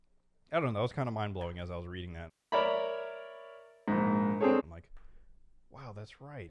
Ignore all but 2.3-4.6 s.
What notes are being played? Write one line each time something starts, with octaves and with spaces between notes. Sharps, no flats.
A#4 C#5 D5 E5 A#5 B5
A#1 G#2
C4 D4 G#4 A4 C#5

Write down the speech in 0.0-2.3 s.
I don't know. That was kind of mind blowing as I was reading that.